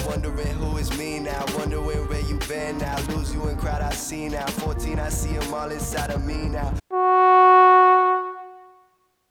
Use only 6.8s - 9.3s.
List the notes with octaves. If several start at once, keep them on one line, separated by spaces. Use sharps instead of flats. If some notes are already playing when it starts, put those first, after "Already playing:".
F#4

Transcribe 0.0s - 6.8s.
Wondering who is me now. Wondering where you been now. Lose you in crowd I see now. 14, I see them all inside of me now.